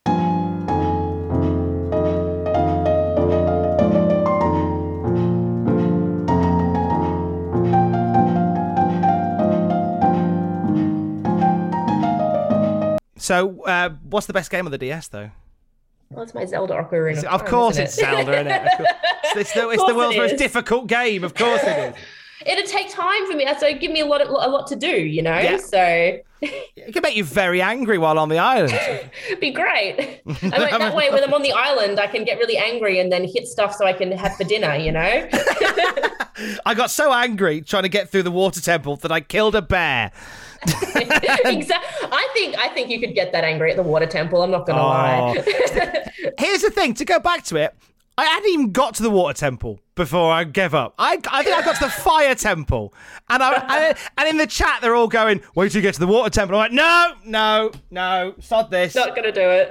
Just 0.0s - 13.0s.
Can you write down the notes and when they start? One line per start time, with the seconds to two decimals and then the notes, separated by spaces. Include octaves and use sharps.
0.06 G2 F3 G#5
0.68 F2 D#3 G#5
1.30 F2 C3 D#3
1.92 F2 D#3 D#5
2.46 D#5
2.54 F2 D#3 F5
2.86 D#5
3.16 F2 D3 F3 D5
3.32 D#5
3.47 F5
3.63 D#5
3.78 G#2 F3 D5
3.95 D5
4.10 D5
4.26 C6
4.41 F2 A#5
4.46 D#3
5.04 A#2 F3
5.65 G2 D3 F3
6.28 F2 C3 F3 A#5
6.43 A#5
6.59 A#5
6.75 G#5
6.90 F2 D#3 A#5
7.52 A#2 F3
7.73 G5
7.93 F5
8.14 G2 F3 G5
8.36 F5
8.55 G#5
8.77 G2 F3 G5
9.03 G5
9.08 F5
9.39 G#2 F3 D#5
9.70 F5
10.01 G2 F3 G5
10.64 G#2 D#3
11.25 G#2 F3 G#5
11.41 G5
11.72 A#5
11.87 G#2 D#3 G#5
12.03 F5
12.19 D#5
12.34 D5
12.50 G#2 D#3 D#5
12.82 D#5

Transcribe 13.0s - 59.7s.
So? Uh, what's the best game on the DS though? Well, it's my Zelda Ocarina. Of it- of Time, course, isn't it's? Zelda, isn't it? It's the, it's the world's it most difficult game. Of course it is. It'd take time for me, so give me a lot, of, a lot to do. You know, Yeah. so It can make you very angry while on the island. be great. I mean, that way, when I'm on the island, I can get really angry and then hit stuff so I can have for dinner. You know. I got so angry trying to get through the water temple that I killed a bear. exactly. I think I think you could get that angry at the water temple. I'm not gonna Oh. lie. Here's the thing: to go back to it, I hadn't even got to the water temple before I gave up. I, I think I got to the fire temple, and I, I and in the chat they're all going, "Wait till you get to the water temple." I'm like, "No, no, no, sod this." not gonna do it.